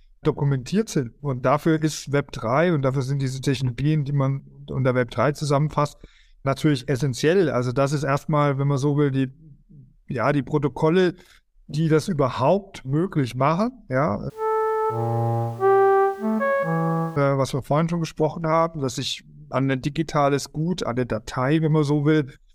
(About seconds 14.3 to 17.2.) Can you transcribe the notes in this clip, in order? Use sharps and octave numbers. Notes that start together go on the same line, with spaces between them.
A4
A#2
G4
A3
C#5
E3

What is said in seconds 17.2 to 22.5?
äh, was wir vorhin schon gesprochen haben, dass ich an ein digitales Gut, an der Datei, wenn man so will,